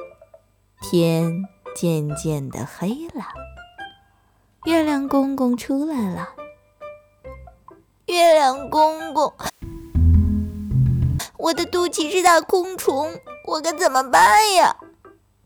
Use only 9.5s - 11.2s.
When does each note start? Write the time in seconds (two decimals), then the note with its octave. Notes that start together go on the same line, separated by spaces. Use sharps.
9.62 E4
9.95 E2
10.14 G#3
10.71 C3
10.86 F2
11.02 D3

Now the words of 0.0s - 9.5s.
天渐渐的黑了，月亮公公出来了。月亮公公，